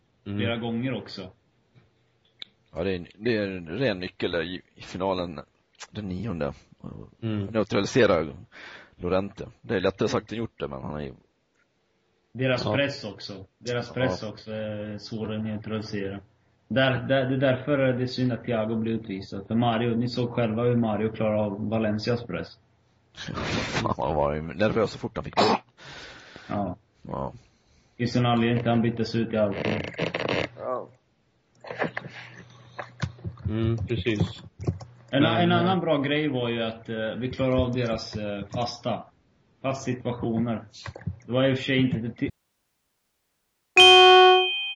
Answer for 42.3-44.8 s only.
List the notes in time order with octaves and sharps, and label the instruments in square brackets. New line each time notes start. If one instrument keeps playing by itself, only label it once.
[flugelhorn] F#4 [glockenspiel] D#7 G7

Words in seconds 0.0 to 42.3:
Mm. Flera gånger också. Ja, det är, det är en ren nyckel där i, i finalen den nionde. Mm. Neutralisera Lorente. Det är lättare sagt än gjort det, men han är ju, Deras Ja. press också. Deras press också är svår att neutralisera. Där, där, det är därför det är synd att Thiago blir utvisad. För Mario, ni såg själva hur Mario klarar av Valencias press. fan han var ju nervös så fort han fick boll. Ja. Ja. Finns det en anledning till att han byttes ut i allt. Ja. Mm, precis. En, en eh, annan bra grej var ju att eh, vi klarade av deras eh, fasta, fast situationer. Det var i och för sig inte